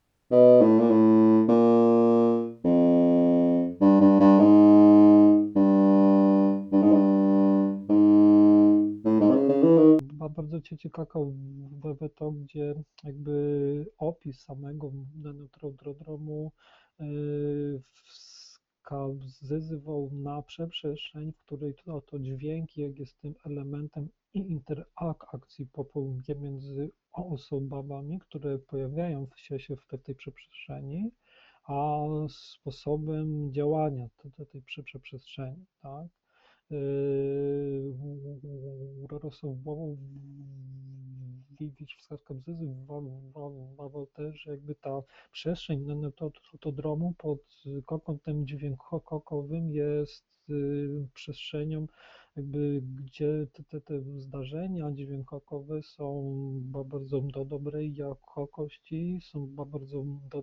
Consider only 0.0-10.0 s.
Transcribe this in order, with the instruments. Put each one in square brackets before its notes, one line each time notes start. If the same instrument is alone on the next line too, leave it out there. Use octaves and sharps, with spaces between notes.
[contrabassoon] B2
A2
A#2
A2
A#2
F2
G2
G2
G2
G#2
G2
G2
G#2
G2
G#2
A2
G#2
C3
C#3
C#3
E3
D#3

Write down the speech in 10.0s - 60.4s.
bardzo ciekawe to, gdzie jakby opis samego neutrodromu yy, wskazywał na przeprzestrzeń, w której to, to dźwięk jest tym elementem interakcji pomiędzy osobami, które pojawiają się, w tej przestrzeni, a sposobem działania tej, przestrzeni. Tak? Rosowował wskazywał też, jakby ta przestrzeń no, to, to, to dromu pod kątem dźwiękowym jest przestrzenią, jakby gdzie te, te, te zdarzenia dźwiękowe są bardzo do dobrej jakości, są bardzo do,